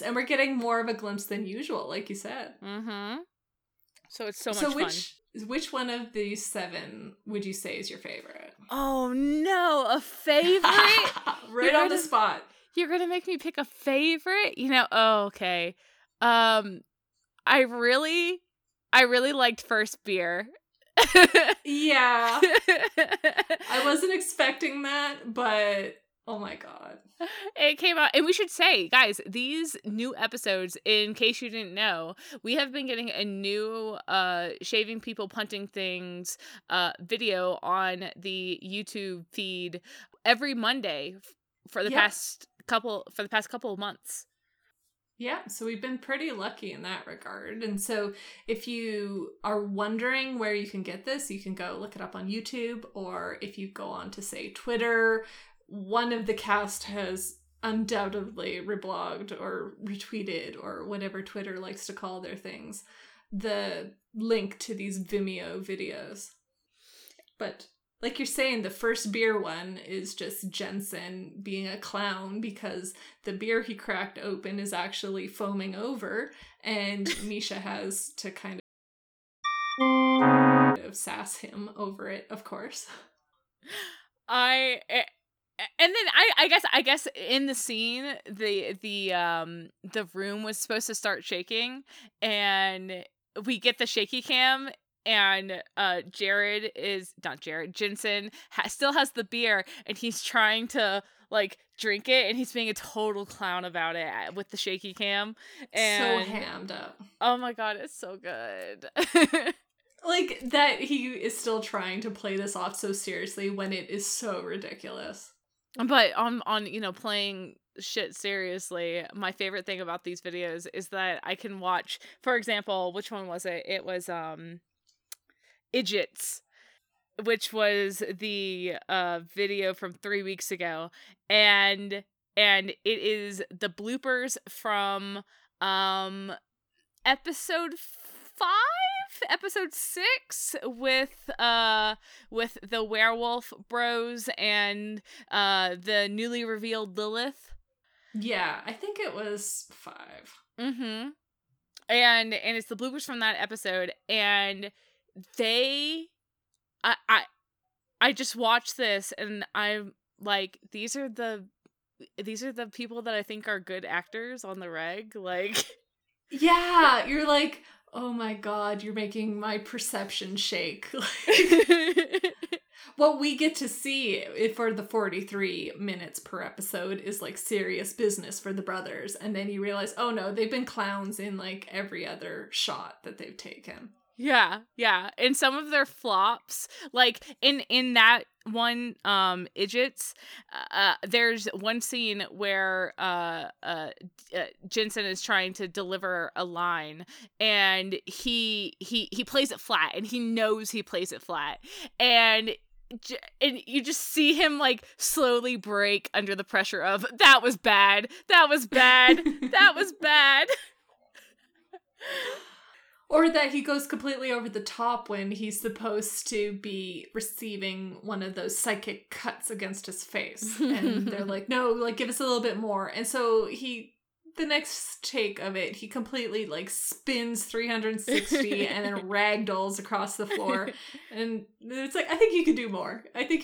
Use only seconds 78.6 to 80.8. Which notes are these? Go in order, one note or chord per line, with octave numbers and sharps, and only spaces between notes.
D6 A#6
C4 C6 D6
C#3 B3 D#4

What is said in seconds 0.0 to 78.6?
and we're getting more of a glimpse than usual like you said. Mm-hmm. So it's so much so fun. which which one of these seven would you say is your favorite? Oh no a favorite? Right You're on the gonna- spot. you're gonna make me pick a favorite? You know oh okay. Um i really i really liked first beer. Yeah. I wasn't expecting that but oh my god. It came out and we should say guys these new episodes in case you didn't know we have been getting a new uh shaving people punting things uh video on the youtube feed every monday for the Yeah. past couple for the past couple of months Yeah, so we've been pretty lucky in that regard. And so if you are wondering where you can get this, you can go look it up on YouTube, or if you go on to, say, Twitter, one of the cast has undoubtedly reblogged or retweeted, or whatever Twitter likes to call their things, the link to these Vimeo videos. But like you're saying, the first beer one is just Jensen being a clown because the beer he cracked open is actually foaming over, and Misha has to kind